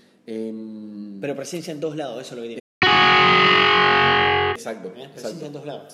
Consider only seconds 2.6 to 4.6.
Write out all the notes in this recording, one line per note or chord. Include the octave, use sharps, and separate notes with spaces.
F#4 G#4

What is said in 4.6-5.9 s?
exacto, ¿Eh? Presencia exacto. en todos lados.